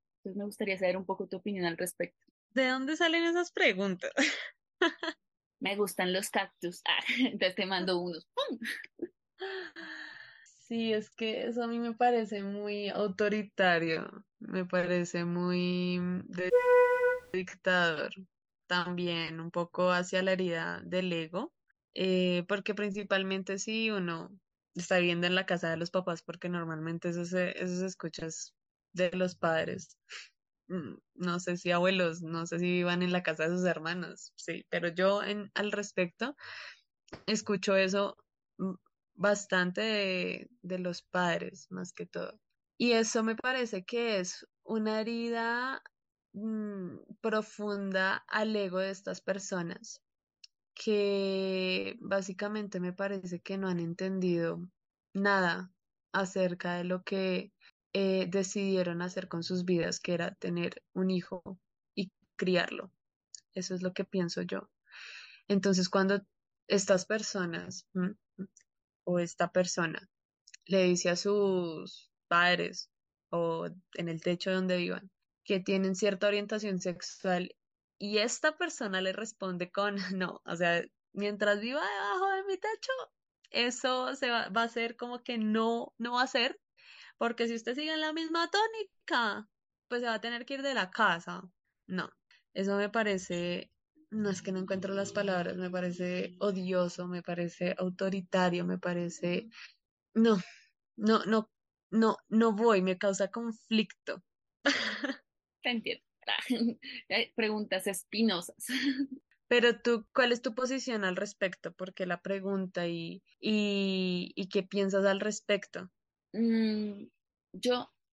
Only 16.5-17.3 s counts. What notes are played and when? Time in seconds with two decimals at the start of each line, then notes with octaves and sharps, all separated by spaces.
16.51 B4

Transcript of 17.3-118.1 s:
dictador, también un poco hacia la herida del ego, eh, porque principalmente si uno está viviendo en la casa de los papás, porque normalmente eso se, eso se escucha es de los padres, Mm, no sé si abuelos, no sé si vivan en la casa de sus hermanos, sí, pero yo en, al respecto escucho eso mm, bastante de, de los padres, más que todo. Y eso me parece que es una herida mm, profunda al ego de estas personas, que básicamente me parece que no han entendido nada acerca de lo que eh, decidieron hacer con sus vidas, que era tener un hijo y criarlo. Eso es lo que pienso yo. Entonces, cuando estas personas mm, o esta persona le dice a sus padres o en el techo donde vivan que tienen cierta orientación sexual y esta persona le responde con no, o sea, mientras viva debajo de mi techo, eso se va, va a ser como que no, no va a ser, porque si usted sigue en la misma tónica, pues se va a tener que ir de la casa. No, eso me parece, no es que no encuentro las palabras, me parece odioso, me parece autoritario, me parece, no, no, no, no, no voy, me causa conflicto. Te entiendo. Eh, Preguntas espinosas. Pero tú, ¿cuál es tu posición al respecto? Porque la pregunta y, y, y qué piensas al respecto. Mm, yo